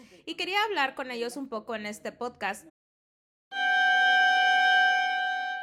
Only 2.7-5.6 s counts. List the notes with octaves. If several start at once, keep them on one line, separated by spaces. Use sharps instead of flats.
F#5 G5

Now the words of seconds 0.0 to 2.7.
Y quería hablar con ellos un poco en este podcast,